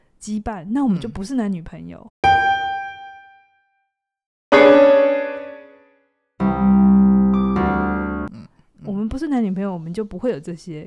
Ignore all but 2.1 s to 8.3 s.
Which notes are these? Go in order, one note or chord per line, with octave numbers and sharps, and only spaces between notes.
G5
C#4 D4 G#4 B4 C#5
C2
D6
D2